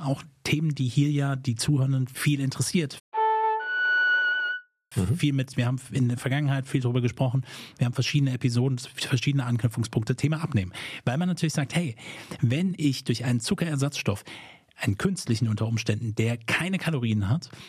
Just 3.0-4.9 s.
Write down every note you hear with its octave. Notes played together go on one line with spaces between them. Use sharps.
A4
F#6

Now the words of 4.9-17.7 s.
Mhm. Viel mit, wir haben in der Vergangenheit viel darüber gesprochen, wir haben verschiedene Episoden, verschiedene Anknüpfungspunkte, Thema Abnehmen. Weil man natürlich sagt, hey, wenn ich durch einen Zuckerersatzstoff einen künstlichen unter Umständen, der keine Kalorien hat,